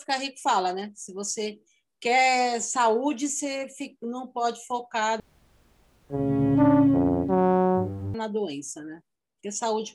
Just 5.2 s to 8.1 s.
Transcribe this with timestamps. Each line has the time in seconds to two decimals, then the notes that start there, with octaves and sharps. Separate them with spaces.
6.11 D2 A#2 C#3 C#4
6.57 D4
6.93 F2
7.29 F#3
7.74 G2